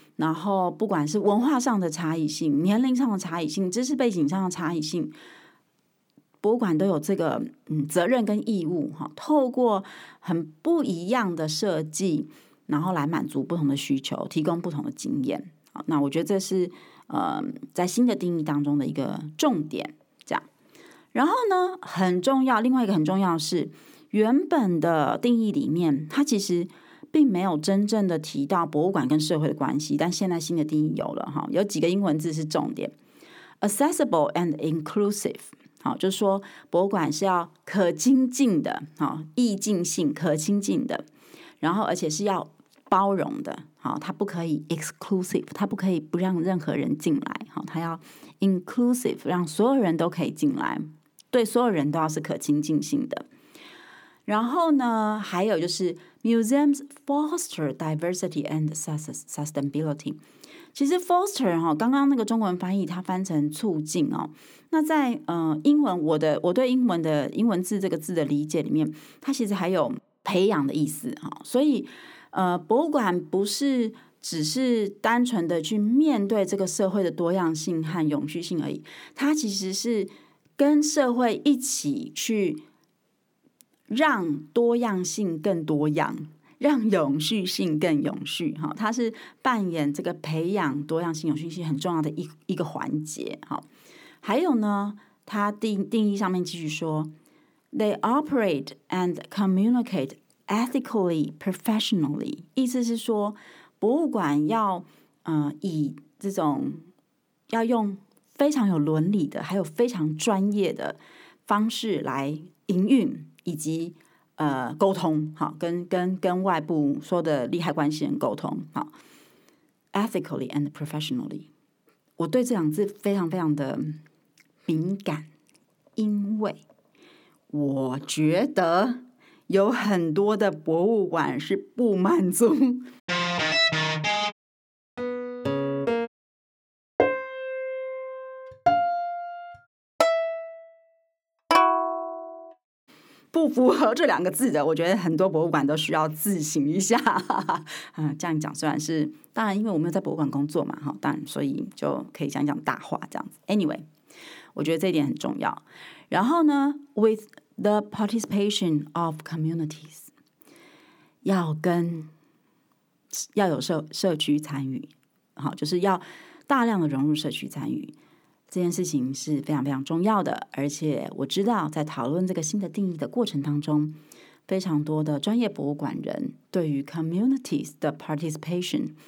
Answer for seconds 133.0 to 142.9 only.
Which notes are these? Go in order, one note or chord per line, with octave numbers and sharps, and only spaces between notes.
F3
D#3
E5
D#3
G#3
B3
C#3
A#3
C5
F5
E5
E4 F#4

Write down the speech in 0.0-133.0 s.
然后，不管是文化上的差异性、年龄上的差异性、知识背景上的差异性，博物馆都有这个嗯责任跟义务哈。透过很不一样的设计，然后来满足不同的需求，提供不同的经验。好，那我觉得这是呃在新的定义当中的一个重点。这样，然后呢，很重要，另外一个很重要的是原本的定义里面，它其实。并没有真正的提到博物馆跟社会的关系，但现在新的定义有了哈，有几个英文字是重点：accessible and inclusive。好，就是说博物馆是要可亲近的，好，易近性可亲近的，然后而且是要 包容的，好，它不可以 exclusive，它不可以不让任何人进来，好，它要 inclusive，让所有人都可以进来，对所有人都要是可亲近性的。然后呢，还有就是 museums foster diversity and sustainability。其实 foster 哈，刚刚那个中文翻译它翻成促进哦。那在呃英文，我的我对英文的英文字这个字的理解里面，它其实还有培养的意思哈。所以呃，博物馆不是只是单纯的去面对这个社会的多样性和永续性而已，它其实是跟社会一起去。让多样性更多样，让永续性更永续，哈，它是扮演这个培养多样性、永续性很重要的一一个环节，哈。还有呢，它定定义上面继续说，They operate and communicate ethically, professionally，意思是说，博物馆要呃以这种要用非常有伦理的，还有非常专业的方式来营运。以及呃沟通好，跟跟跟外部说的利害关系人沟通好，ethically and professionally，我对这两字非常非常的敏感，因为我觉得有很多的博物馆是不满足。